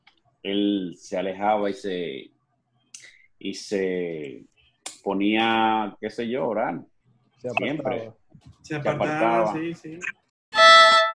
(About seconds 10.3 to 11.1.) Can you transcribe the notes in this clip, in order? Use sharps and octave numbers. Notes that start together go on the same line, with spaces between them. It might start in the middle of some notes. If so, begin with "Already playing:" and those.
E5 A5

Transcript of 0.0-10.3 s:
Él se alejaba y se y se ponía, qué sé yo, orar. Siempre. Se apartaba, sí, sí.